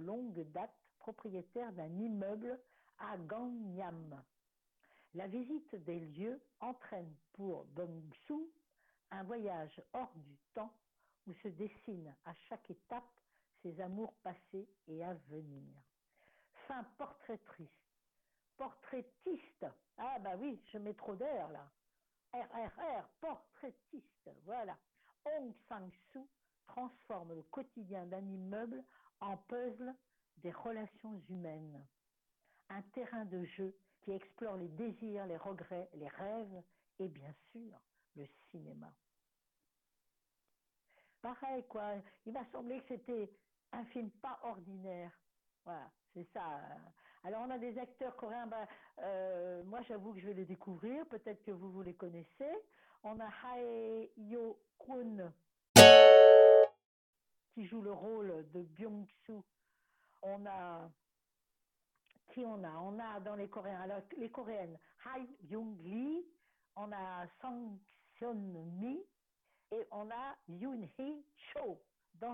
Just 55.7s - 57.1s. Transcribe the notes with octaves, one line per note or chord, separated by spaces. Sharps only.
A4 C#5 D#5 F#5 G#5